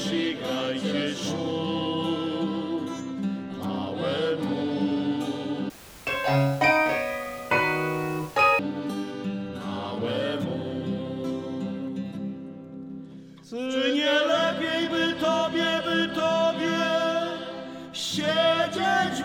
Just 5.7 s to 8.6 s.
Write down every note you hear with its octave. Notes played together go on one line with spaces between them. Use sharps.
C5 C#5 E7
C#3 C#5 E5 F#5 G#5
D#4 D#5 F5 F#5 B5 D7
B3 C#5
D#3 F#4 B4 D5 A#5 D#7
A#4 C#5 G#5 D#6 D#7